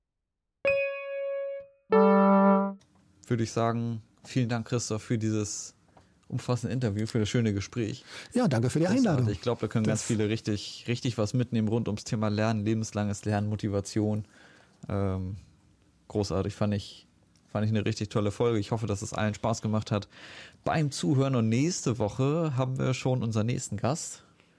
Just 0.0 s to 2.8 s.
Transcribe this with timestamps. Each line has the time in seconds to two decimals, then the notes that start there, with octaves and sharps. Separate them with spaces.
0.65 C#5 D#7
1.92 G3 A4